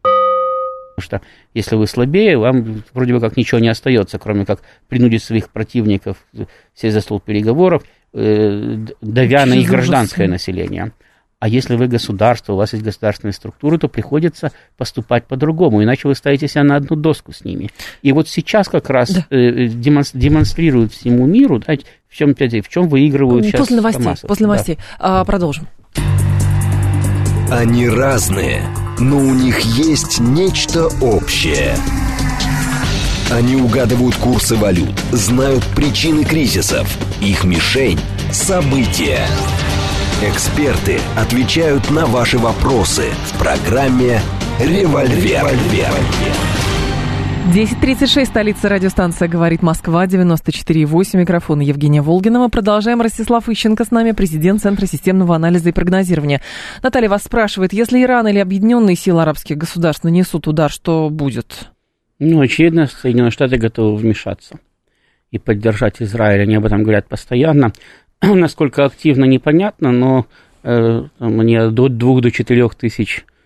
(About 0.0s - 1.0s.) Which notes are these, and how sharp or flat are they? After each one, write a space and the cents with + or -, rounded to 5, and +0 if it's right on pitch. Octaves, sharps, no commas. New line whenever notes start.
C5 +0 D#6 +0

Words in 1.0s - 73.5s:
что если вы слабее, вам вроде бы как ничего не остается, кроме как принудить своих противников сесть за стол переговоров, э, давя на их гражданское население. А если вы государство, у вас есть государственные структуры, то приходится поступать по-другому, иначе вы ставите себя на одну доску с ними. И вот сейчас как раз да. э, демонстрируют всему миру, да, в чем, в чем выигрывают после сейчас новостей, Хамасов. После новостей. Да. А, продолжим. Они разные, но у них есть нечто общее. Они угадывают курсы валют, знают причины кризисов. Их мишень– события. Эксперты отвечают на ваши вопросы в программе «Револьвер». 10.36, столица радиостанция «Говорит Москва», 94.8, микрофон Евгения Волгина. Мы продолжаем. Ростислав Ищенко с нами, президент Центра системного анализа и прогнозирования. Наталья вас спрашивает, если Иран или объединенные силы арабских государств нанесут удар, что будет? Ну, очевидно, Соединенные Штаты готовы вмешаться и поддержать Израиль. Они об этом говорят постоянно. насколько активно, непонятно, но э, они от двух до четырех тысяч